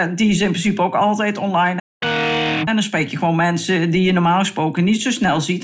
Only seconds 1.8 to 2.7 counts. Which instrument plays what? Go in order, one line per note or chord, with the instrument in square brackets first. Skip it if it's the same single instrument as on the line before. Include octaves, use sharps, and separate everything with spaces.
[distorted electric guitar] D#3 F#5 [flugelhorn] A#3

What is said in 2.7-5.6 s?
En dan spreek je gewoon mensen die je normaal gesproken niet zo snel ziet.